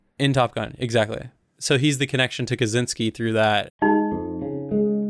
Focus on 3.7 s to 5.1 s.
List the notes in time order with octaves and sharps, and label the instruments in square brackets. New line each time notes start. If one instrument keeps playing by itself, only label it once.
[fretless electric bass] G#3 [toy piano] D#4
[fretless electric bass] F2
C#3
G#3